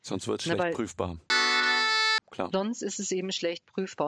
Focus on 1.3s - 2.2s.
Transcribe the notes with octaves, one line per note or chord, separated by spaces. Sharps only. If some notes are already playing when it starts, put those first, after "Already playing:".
Already playing: B3 D4 F#4 A4
A4